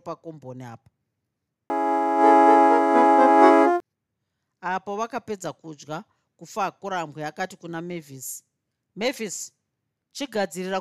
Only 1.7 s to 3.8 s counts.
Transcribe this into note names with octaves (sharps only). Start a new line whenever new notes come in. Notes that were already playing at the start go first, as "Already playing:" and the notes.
Already playing: C#4 E4 G#4
A4
A4
A#4
B3 B4
C4 C5
F#4 F#5
F4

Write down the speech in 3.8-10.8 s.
Apo vakapedza kudya kufa akurambwe akati kuna mavis mavis chigadzirira